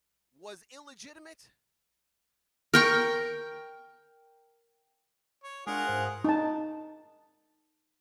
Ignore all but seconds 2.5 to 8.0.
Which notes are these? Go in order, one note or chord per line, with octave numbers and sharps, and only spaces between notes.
A#4 G5 C#6
C#5
G#3 D4 F4 G#4 A#4 F#5
G#2 C5 F5
D#4 A5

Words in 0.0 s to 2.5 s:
was illegitimate?